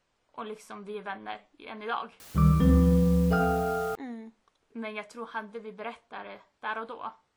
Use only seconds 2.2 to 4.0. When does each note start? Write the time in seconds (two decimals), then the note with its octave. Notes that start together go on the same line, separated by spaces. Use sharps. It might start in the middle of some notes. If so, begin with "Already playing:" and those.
2.35 C#2 D#3 G3 D6
2.59 D2 F3 C4 B4
3.31 A4 E5 F5 G5 D#6 F6